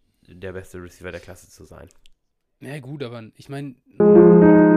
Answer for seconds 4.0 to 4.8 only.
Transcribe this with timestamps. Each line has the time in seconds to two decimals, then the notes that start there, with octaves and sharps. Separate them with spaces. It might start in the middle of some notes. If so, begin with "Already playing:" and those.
Already playing: F3 G#3
4.15 F3
4.42 D#4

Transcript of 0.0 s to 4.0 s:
der beste Receiver der Klasse zu sein. Na ja, gut, aber ich meine,